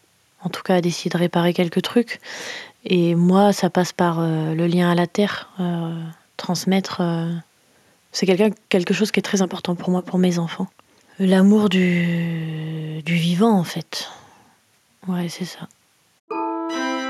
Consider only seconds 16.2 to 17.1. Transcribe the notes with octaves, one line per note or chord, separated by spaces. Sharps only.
E4 A4 A5
C4 B5